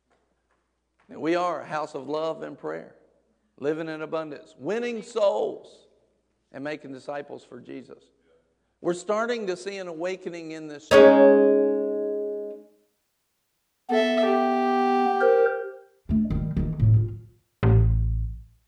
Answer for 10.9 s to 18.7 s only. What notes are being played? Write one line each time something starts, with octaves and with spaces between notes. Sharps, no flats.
G#3 C#4 D#4
B3 A4 E5
G4
A#4 C5
A3 D4
D#3 G3
D#3 E3
A2 C4
F4
A1